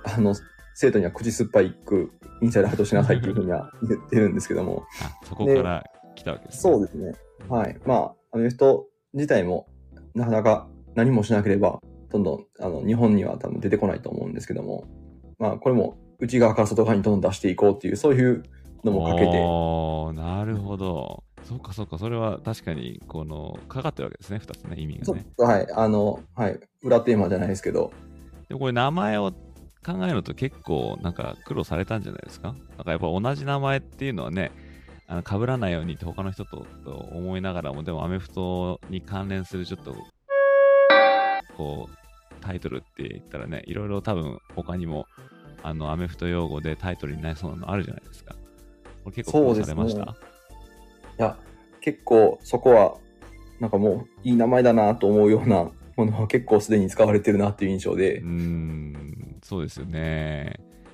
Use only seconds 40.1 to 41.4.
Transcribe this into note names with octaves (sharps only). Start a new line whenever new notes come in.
C#5
G4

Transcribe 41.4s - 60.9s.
こう、タイトルって言ったらね、いろいろ多分他にも、あの、アメフト用語でタイトルになりそうなのあるじゃないですか。これ結構苦労されました、そうですいや、結構そこは、なんかもういい名前だなと思うようなものは結構すでに使われてるなっていう印象でうー、ん、そうですよね。